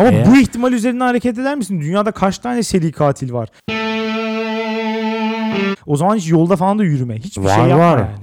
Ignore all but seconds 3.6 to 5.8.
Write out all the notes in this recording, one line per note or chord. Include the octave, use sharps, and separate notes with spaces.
A3
G3